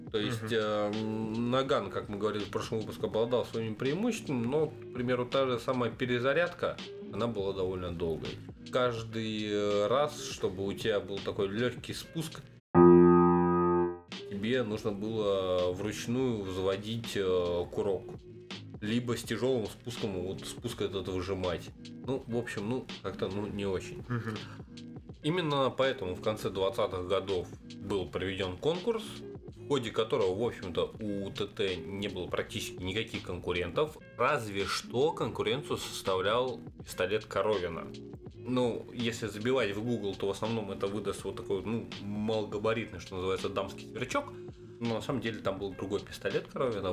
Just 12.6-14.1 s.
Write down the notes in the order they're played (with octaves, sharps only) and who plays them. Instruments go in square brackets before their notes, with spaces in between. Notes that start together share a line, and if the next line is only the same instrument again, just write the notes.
[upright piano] F2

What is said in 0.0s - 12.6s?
То есть э, Наган, как мы говорили в прошлом выпуске, обладал своими преимуществами, но, к примеру, та же самая перезарядка, она была довольно долгой. Каждый э, раз, чтобы у тебя был такой легкий спуск,